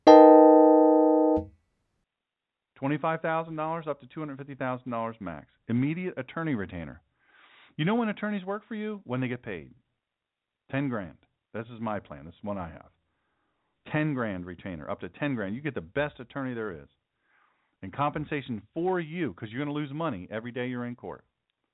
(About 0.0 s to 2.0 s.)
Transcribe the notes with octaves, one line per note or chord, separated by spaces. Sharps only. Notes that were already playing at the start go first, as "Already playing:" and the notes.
D#4 A#4 B4 D#5 G5 A5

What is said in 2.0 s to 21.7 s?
Twenty-five thousand dollars up to two hundred fifty thousand dollars max. Immediate attorney retainer. You know when attorneys work for you? When they get paid. Ten grand. This is my plan. This is one I have. Ten grand retainer, up to ten grand. You get the best attorney there is. And compensation for you, because you're going to lose money every day you're in court.